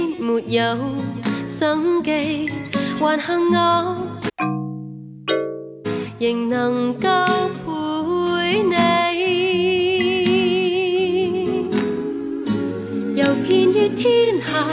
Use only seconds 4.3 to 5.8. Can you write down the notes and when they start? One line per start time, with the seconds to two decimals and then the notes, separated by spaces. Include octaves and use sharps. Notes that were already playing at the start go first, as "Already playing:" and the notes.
4.39 C#3 G3 D#4 F#5
5.28 E4 G4 A4 C5 D5 D#5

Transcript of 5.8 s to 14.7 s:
仍能够陪你。游遍于天下